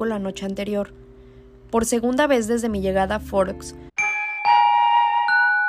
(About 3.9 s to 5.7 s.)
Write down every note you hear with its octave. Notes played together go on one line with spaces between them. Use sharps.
G#5 D7
G#5 A#5
F#6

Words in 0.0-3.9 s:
la noche anterior. Por segunda vez desde mi llegada a Forks,